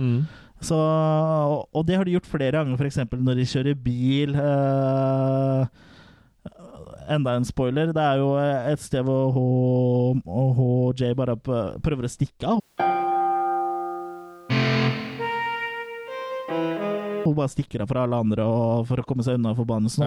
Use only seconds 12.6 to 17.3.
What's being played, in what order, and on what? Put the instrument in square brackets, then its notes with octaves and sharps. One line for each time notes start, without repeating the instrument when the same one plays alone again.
[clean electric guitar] F3 [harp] G5
[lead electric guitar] C3 A3
[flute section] A#4
[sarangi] C5
E3
G#3